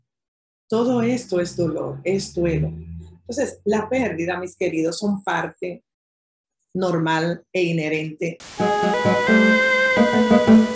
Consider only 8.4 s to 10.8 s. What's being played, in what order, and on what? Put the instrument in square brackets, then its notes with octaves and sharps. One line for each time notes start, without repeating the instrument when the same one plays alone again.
[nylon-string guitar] F#3 G#3 [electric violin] G#4
[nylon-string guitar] F#3 G#3
[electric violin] B4
[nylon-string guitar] F#3 G#3
[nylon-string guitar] G3 A3 [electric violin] C5
[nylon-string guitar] G#3 A#3 [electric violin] B4
[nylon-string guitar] A3 B3
G#3 A#3
G3 A3